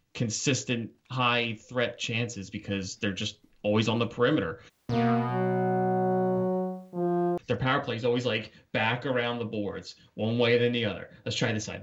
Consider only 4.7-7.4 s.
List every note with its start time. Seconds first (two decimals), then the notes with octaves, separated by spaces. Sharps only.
4.89 B2 A#3
5.27 F#3
6.93 F3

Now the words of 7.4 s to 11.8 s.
Their power play is always like back around the boards, one way then the other. Let's try this side.